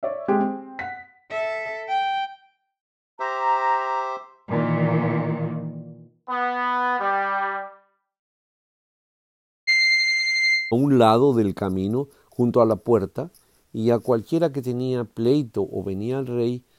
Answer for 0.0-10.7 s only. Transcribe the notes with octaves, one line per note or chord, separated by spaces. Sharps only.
C#5 D5 E5
G#3 C4 G4 G#4
C4
F#5 B6
A4 E5
G5
G4 C5 E5 A#5
A#2 D#3 E3
B3
G3
C7